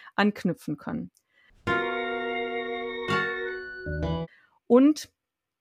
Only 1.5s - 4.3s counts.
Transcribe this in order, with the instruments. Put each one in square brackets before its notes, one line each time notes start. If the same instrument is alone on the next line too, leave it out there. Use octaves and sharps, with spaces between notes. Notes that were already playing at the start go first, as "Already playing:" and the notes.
[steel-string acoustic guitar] B2 [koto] F4 [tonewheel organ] A#4 C#6 A#6 [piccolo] F5
[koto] F#4 F5 A5
[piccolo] F#6
[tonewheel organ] D#2 D4
[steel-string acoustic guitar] E3 [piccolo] B5